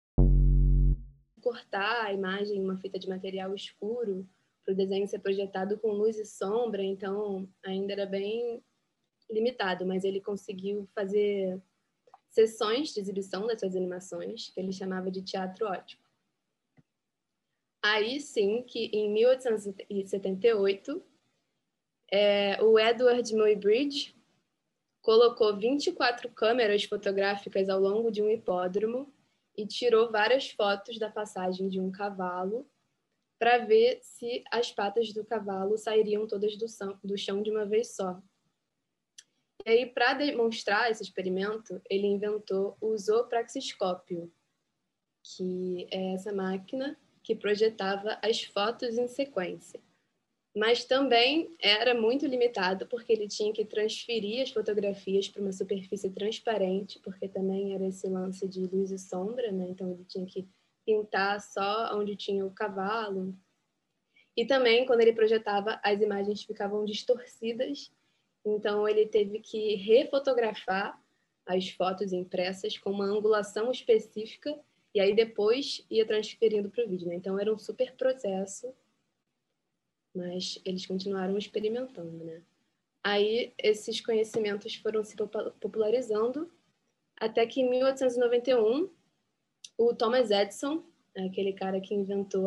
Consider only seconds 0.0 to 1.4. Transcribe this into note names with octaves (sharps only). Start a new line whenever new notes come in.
F#1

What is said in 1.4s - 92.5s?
cortar a imagem em uma fita de material escuro para o desenho ser projetado com luz e sombra, então ainda era bem limitado, mas ele conseguiu fazer sessões de exibição dessas animações, que ele chamava de teatro ótico. Aí sim, que em 1878, é, o Edward Muybridge colocou 24 câmeras fotográficas ao longo de um hipódromo e tirou várias fotos da passagem de um cavalo para ver se as patas do cavalo sairiam todas do, chão de uma vez só. E aí, para demonstrar esse experimento, ele inventou o zoopraxiscópio, que é essa máquina que projetava as fotos em sequência mas também era muito limitado porque ele tinha que transferir as fotografias para uma superfície transparente, porque também era esse lance de luz e sombra, né? Então ele tinha que pintar só onde tinha o cavalo. E também quando ele projetava, as imagens ficavam distorcidas, então ele teve que refotografar as fotos impressas com uma angulação específica e aí depois ia transferindo para o vídeo, né? Então era um super processo mas eles continuaram experimentando, né? Aí esses conhecimentos foram se popularizando até que em 1891 o Thomas Edison, aquele cara que inventou